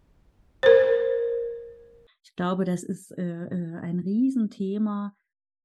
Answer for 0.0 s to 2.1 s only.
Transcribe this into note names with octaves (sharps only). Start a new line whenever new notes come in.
A#4 C5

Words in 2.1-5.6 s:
ich glaube, das ist äh, äh, ein Riesenthema,